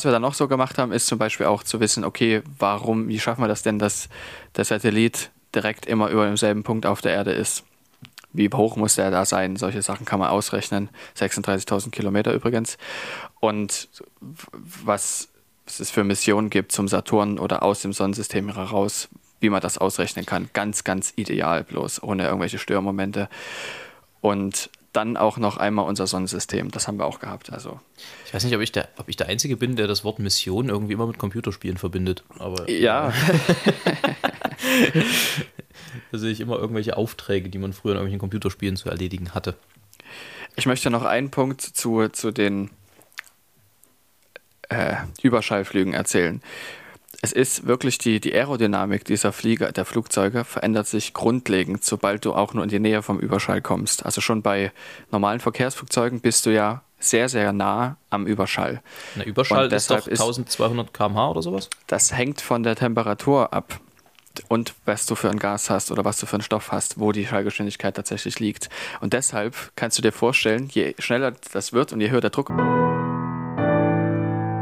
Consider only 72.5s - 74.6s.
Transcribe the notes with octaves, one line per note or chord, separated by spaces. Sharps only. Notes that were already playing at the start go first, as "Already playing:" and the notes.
Already playing: E2 B2
B3 B4
A2 E3 D4 D5